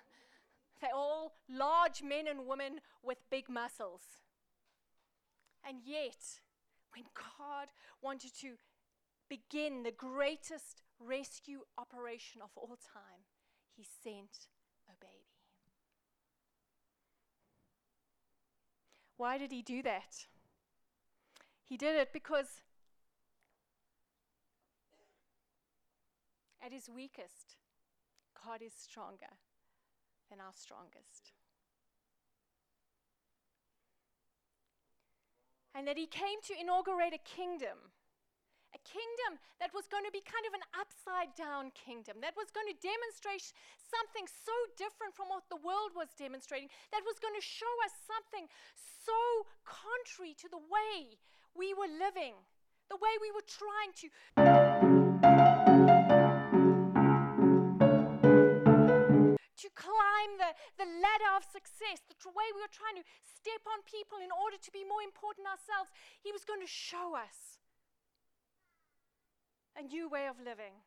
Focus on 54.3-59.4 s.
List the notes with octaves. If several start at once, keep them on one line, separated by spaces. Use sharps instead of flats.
C#2 D5
F5
D5
C#3 F#3
C#2 F5
F5
F#5
C#3 F#3 F#5
F5
C#2 D5
C#3 F#3
C#2
C#3 F#3
D2 C#5
D3 G#3 B4
D2 A4
B4
D3 G#3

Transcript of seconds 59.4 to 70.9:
to climb the, the ladder of success, the tr- way we were trying to step on people in order to be more important ourselves, he was going to show us a new way of living.